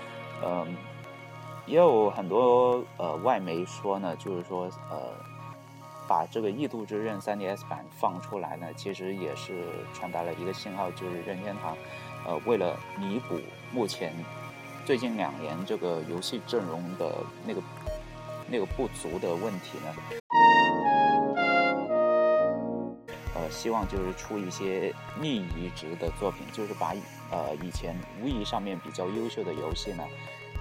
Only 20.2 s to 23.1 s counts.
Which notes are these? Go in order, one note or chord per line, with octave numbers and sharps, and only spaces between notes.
F2 D#3 A#3 C#4 A#5
D#2 C#3 G#3 C#4 G#5
G#1 G#2 F3 C#4 F5
A#1 A#2 A#3 D#5
A#1 A#2 A#3 C#4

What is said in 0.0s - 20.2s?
嗯，也有很多呃外媒说呢，就是说呃，把这个《异度之刃》3DS 版放出来呢，其实也是传达了一个信号，就是任天堂 呃为了弥补目前最近两年这个游戏阵容的那个那个不足的问题呢，